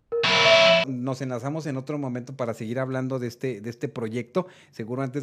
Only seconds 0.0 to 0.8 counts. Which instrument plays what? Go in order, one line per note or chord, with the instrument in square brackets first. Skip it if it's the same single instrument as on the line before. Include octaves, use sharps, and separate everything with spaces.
[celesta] A#4
[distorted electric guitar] F#3 E4
[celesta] E5